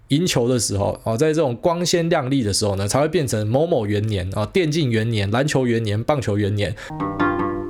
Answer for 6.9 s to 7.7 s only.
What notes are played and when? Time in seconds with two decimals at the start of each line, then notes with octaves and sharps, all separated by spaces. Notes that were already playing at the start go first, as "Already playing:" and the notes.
Already playing: D#3
7.00 G2
7.19 G2 F4
7.39 G2